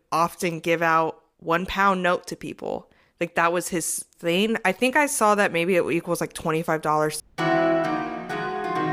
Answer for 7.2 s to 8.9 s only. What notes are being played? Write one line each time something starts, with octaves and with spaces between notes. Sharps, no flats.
E3 G#3 C4 E4 F#4
F3 A#3 D#4
A2 F3 G#3 F#4 G#4
F4
C3 D#3 G3 F#4